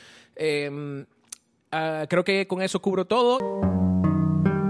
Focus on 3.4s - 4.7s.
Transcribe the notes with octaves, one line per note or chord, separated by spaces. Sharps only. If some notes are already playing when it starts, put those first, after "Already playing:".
Already playing: G3 A#4
F#2
D#3
G3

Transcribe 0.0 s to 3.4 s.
Em, ah, creo que con eso cubro todo.